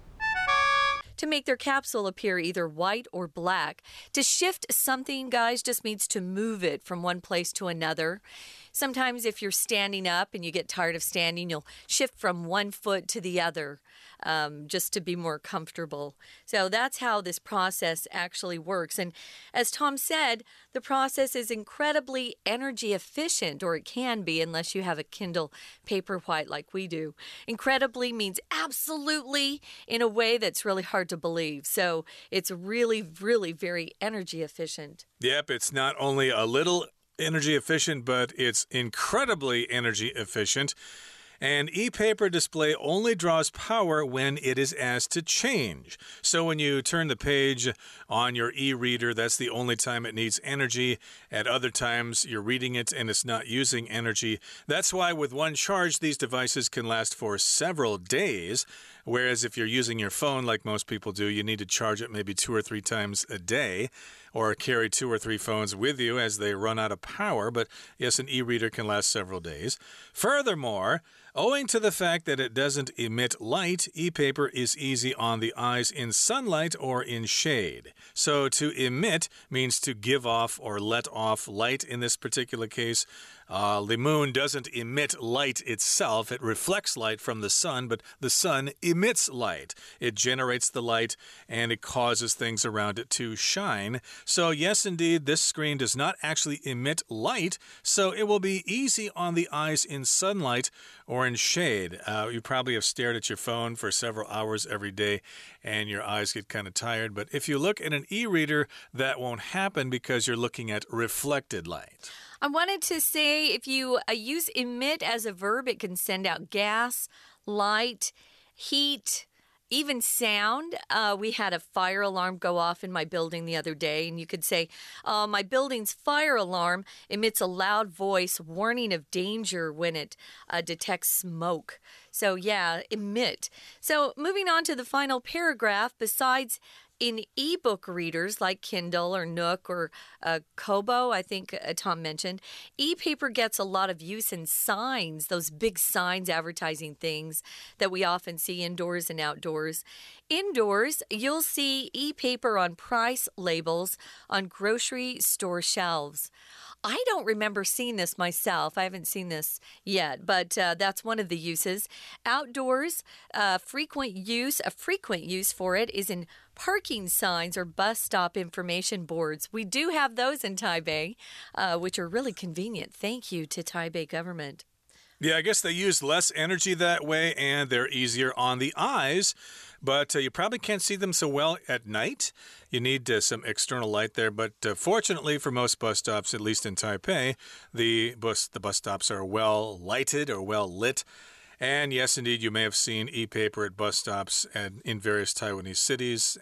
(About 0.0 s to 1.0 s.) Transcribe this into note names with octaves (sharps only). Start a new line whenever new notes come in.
A5
F#5
C#5 D6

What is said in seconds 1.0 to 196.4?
to make their capsule appear either white or black. To shift something, guys, just means to move it from one place to another. Sometimes, if you're standing up and you get tired of standing, you'll shift from one foot to the other um, just to be more comfortable. So that's how this process actually works. And as Tom said, the process is incredibly energy efficient, or it can be, unless you have a Kindle Paperwhite like we do. Incredibly means absolutely in a way that's really hard to believe. So it's really, really very energy efficient. Yep, it's not only a little energy efficient, but it's incredibly energy efficient. An e-paper display only draws power when it is asked to change. So when you turn the page on your e-reader, that's the only time it needs energy. At other times, you're reading it and it's not using energy. That's why with one charge, these devices can last for several days. Whereas if you're using your phone, like most people do, you need to charge it maybe two or three times a day or carry two or three phones with you as they run out of power. But yes, an e-reader can last several days. Furthermore, Owing to the fact that it doesn't emit light, e-paper is easy on the eyes in sunlight or in shade. So to emit means to give off or let off light in this particular case. Uh, the moon doesn't emit light itself, it reflects light from the sun, but the sun emits light. It generates the light and it causes things around it to shine. So, yes, indeed, this screen does not actually emit light, so it will be easy on the eyes in sunlight or in shade. Uh, you probably have stared at your phone for several hours every day and your eyes get kind of tired. But if you look at an e reader, that won't happen because you're looking at reflected light. I wanted to say if you uh, use emit as a verb, it can send out gas, light, heat even sound. Uh, we had a fire alarm go off in my building the other day, and you could say, uh, My building's fire alarm emits a loud voice warning of danger when it uh, detects smoke. So, yeah, emit. So, moving on to the final paragraph, besides in ebook readers like Kindle or Nook or uh, Kobo, I think uh, Tom mentioned, e paper gets a lot of use in signs, those big signs advertising things that we often see indoors and outdoors. Indoors, you'll see e paper on price labels on grocery store shelves. I don't remember seeing this myself. I haven't seen this yet, but uh, that's one of the uses. Outdoors, uh, frequent use, a frequent use for it is in parking signs or bus stop information boards. We do have those in Taipei, uh, which are really convenient. Thank you to Taipei government. Yeah, I guess they use less energy that way and they're easier on the eyes, but uh, you probably can't see them so well at night. You need uh, some external light there, but uh, fortunately for most bus stops, at least in Taipei, the bus the bus stops are well lighted or well lit. And yes, indeed, you may have seen e paper at bus stops and in various Taiwanese cities.